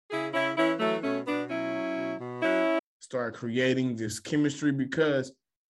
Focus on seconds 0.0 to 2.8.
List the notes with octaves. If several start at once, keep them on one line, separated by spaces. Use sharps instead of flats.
C#3 E4 G#4
C#3 C#4 E4
E3 C#4 E4
E3 F#3 A3
B2 A3 C#4
B2 B3 D4
F#3 C#4 E4
F#3
B2
B2
F#3 C#4 E4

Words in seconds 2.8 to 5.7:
start creating this chemistry because